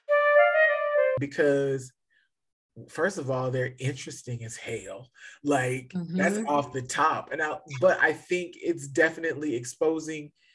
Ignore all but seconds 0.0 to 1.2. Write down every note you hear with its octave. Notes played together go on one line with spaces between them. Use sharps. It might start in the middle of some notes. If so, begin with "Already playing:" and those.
D5
F5
D#5
D5
C5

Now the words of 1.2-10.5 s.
because first of all, they're interesting as hell. Like mm-hmm. that's off the top. And I but I think it's definitely exposing